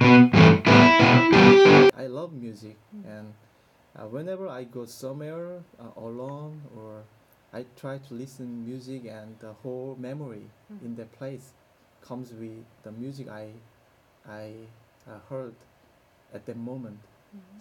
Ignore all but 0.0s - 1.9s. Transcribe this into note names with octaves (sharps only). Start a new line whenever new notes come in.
B2 B3
G2 E3 A3
A2 G3 B3 E4
B2 B3
E2 B2 G3 B3 G4
D3 B3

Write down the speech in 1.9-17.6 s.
I love music, Mm. and uh, whenever I go somewhere uh, alone or I try to listen music, and the whole memory Mm. in that place comes with the music I I uh, heard at that moment. Mhm.